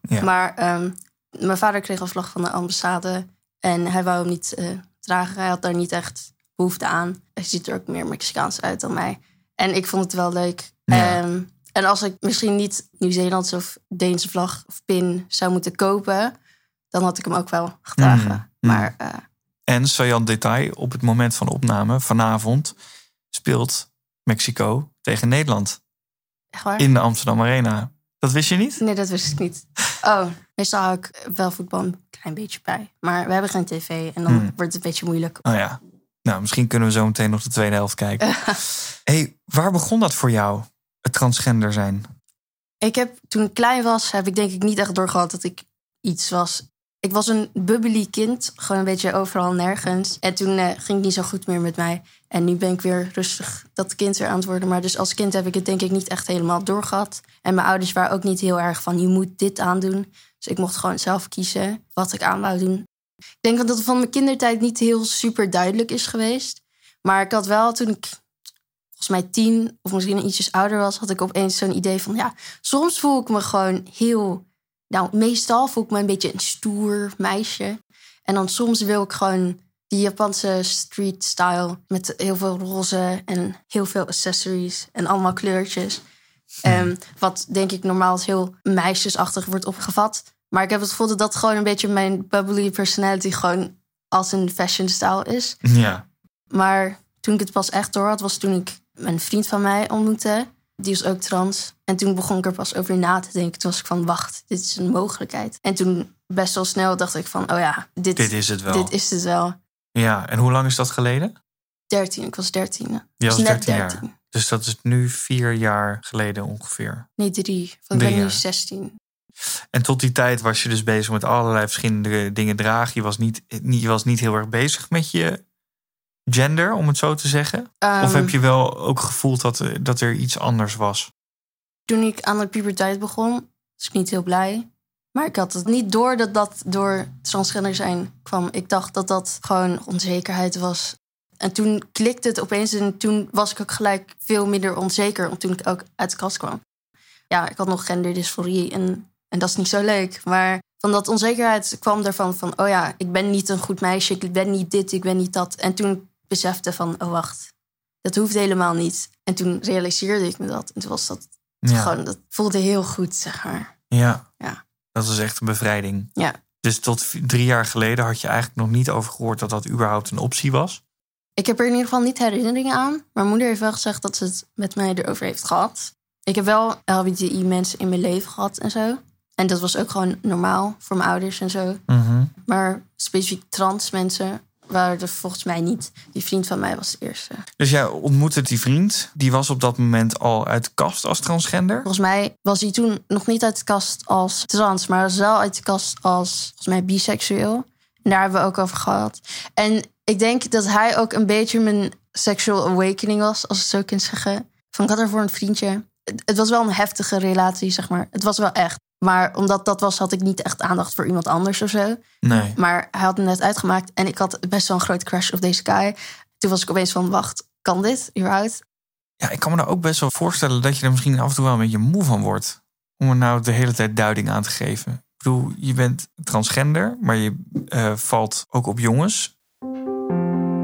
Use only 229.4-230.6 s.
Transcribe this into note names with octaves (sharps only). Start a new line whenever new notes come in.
C4
G4
F3
C4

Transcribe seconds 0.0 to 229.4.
Ja. Maar ehm, mijn vader kreeg een vlag van de ambassade. En hij wou hem niet eh, dragen. Hij had daar niet echt behoefte aan. Hij ziet er ook meer Mexicaans uit dan mij. En ik vond het wel leuk. Ja. Ehm, en als ik misschien niet Nieuw-Zeelandse of Deense vlag of pin zou moeten kopen... dan had ik hem ook wel gedragen. Mm, mm. Maar eh, En saillant detail, op het moment van opname, vanavond, speelt Mexico tegen Nederland echt waar? in de Amsterdam Arena. Dat wist je niet? Nee, dat wist ik niet. Oh, meestal hou ik wel voetbal een klein beetje bij. Maar we hebben geen tv en dan Hmm. wordt het een beetje moeilijk. Oh ja. Nou, misschien kunnen we zo meteen nog de tweede helft kijken. hey, waar begon dat voor jou? Het transgender zijn. Ik heb toen ik klein was, heb ik denk ik niet echt doorgehad dat ik iets was. Ik was een bubbly kind, gewoon een beetje overal nergens. En toen eh, ging het niet zo goed meer met mij. En nu ben ik weer rustig dat kind weer aan het worden. Maar dus als kind heb ik het denk ik niet echt helemaal doorgehad. En mijn ouders waren ook niet heel erg van je moet dit aandoen. Dus ik mocht gewoon zelf kiezen wat ik aan wou doen. Ik denk dat het van mijn kindertijd niet heel super duidelijk is geweest. Maar ik had wel toen ik volgens mij tien of misschien ietsjes ouder was, had ik opeens zo'n idee van ja, soms voel ik me gewoon heel. Nou, meestal voel ik me een beetje een stoer meisje. En dan soms wil ik gewoon die Japanse street style met heel veel roze en heel veel accessories en allemaal kleurtjes. Ehm, wat denk ik normaal als heel meisjesachtig wordt opgevat. Maar ik heb het gevoel dat dat gewoon een beetje mijn bubbly personality gewoon als een fashion style is. Ja. Maar toen ik het pas echt door had, was toen ik een vriend van mij ontmoette. Die was ook trans. En toen begon ik er pas over na te denken. Toen was ik van, wacht, dit is een mogelijkheid. En toen best wel snel dacht ik van, oh ja, dit, Dit is het wel. dit is het wel. Ja, en hoe lang is dat geleden? 13, ik was 13. Je Dus was net 13 jaar. Dus dat is nu vier jaar geleden ongeveer. Nee, drie. Want ik ben nu jaar. 16. En tot die tijd was je dus bezig met allerlei verschillende dingen dragen. Je was niet- je was niet heel erg bezig met je gender, om het zo te zeggen. of Ehm, heb je wel ook gevoeld dat, er- dat er iets anders was? Toen ik aan de puberteit begon, was ik niet heel blij. Maar ik had het niet door dat dat door transgender zijn kwam. Ik dacht dat dat gewoon onzekerheid was. En toen klikte het opeens en toen was ik ook gelijk veel minder onzeker. Toen ik ook uit de kast kwam. Ja, ik had nog genderdysforie en, en dat is niet zo leuk. Maar van dat onzekerheid kwam ervan van... oh ja, ik ben niet een goed meisje, ik ben niet dit, ik ben niet dat. En toen besefte van, oh wacht, dat hoeft helemaal niet. En toen realiseerde ik me dat. En toen was dat Ja. gewoon, dat voelde heel goed, zeg maar. Ja. Ja. Dat is echt een bevrijding. Ja. Dus tot drie jaar geleden had je eigenlijk nog niet over gehoord dat dat überhaupt een optie was. Ik heb er in ieder geval niet herinneringen aan. Mijn moeder heeft wel gezegd dat ze het met mij erover heeft gehad. Ik heb wel LHBTI-mensen in mijn leven gehad en zo. En dat was ook gewoon normaal voor mijn ouders en zo. Mhm. Maar specifiek trans mensen waren er volgens mij niet. Die vriend van mij was de eerste. Dus jij ontmoette die vriend. Die was op dat moment al uit de kast als transgender. Volgens mij was hij toen nog niet uit de kast als trans, maar was wel uit de kast als volgens mij biseksueel. En daar hebben we ook over gehad. En ik denk dat hij ook een beetje mijn sexual awakening was, als het zo kan zeggen. Van ik had ervoor een vriendje. Het was wel een heftige relatie, zeg maar. Het was wel echt. Maar omdat dat was, had ik niet echt aandacht voor iemand anders of zo. Nee. Maar hij had het net uitgemaakt en ik had best wel een grote crush op deze guy. Toen was ik opeens van, wacht, kan dit überhaupt? Ja, ik kan me nou ook best wel voorstellen dat je er misschien af en toe wel een beetje moe van wordt. Om er nou de hele tijd duiding aan te geven. Ik bedoel, je bent transgender, maar je eh, valt ook op jongens.